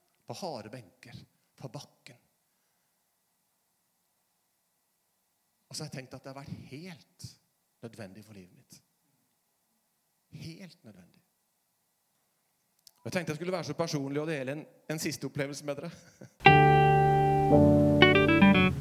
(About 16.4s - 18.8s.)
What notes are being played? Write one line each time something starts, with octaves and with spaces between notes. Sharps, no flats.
D2 D3 A3 D4 G4
F#2 D3 A3 D4 A4
F#4
G4
E4
G3
E1 C#3 F#3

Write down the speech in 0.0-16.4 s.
på harde benker, på bakken. Og så har jeg tenkt at det har vært helt nødvendig for livet mitt. Helt nødvendig. Jeg tenkte jeg skulle være så personlig og dele en, en siste opplevelse med dere.